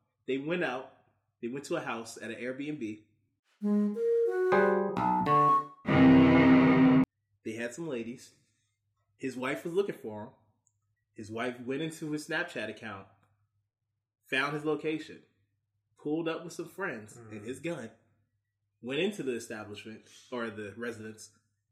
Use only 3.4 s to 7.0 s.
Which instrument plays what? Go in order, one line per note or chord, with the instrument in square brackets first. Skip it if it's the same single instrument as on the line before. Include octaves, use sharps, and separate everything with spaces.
[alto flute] G#3
A#4
F#4
[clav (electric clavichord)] G3 G#4 C5
[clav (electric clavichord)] B1 [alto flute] A5
[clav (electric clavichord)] D3 [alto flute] C#6
[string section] F#2 C3 D#3 E3